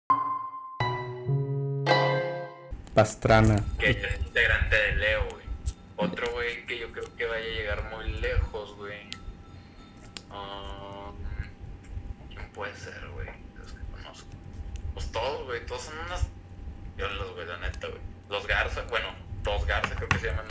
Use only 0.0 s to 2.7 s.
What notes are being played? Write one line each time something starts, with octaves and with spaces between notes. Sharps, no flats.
C6
B2 B5
C#3
F3 C5 B5